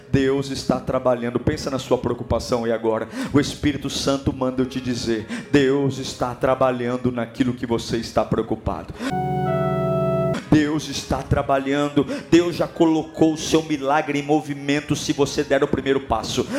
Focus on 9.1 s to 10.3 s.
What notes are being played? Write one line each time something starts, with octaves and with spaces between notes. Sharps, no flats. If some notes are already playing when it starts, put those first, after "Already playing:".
Already playing: D#2 C#3 F#3 F#5
E5